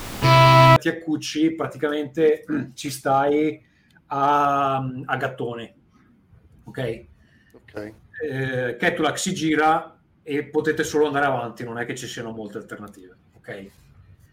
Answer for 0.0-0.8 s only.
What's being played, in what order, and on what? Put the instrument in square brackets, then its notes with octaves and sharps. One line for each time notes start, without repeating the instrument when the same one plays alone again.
[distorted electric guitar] C3 [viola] E4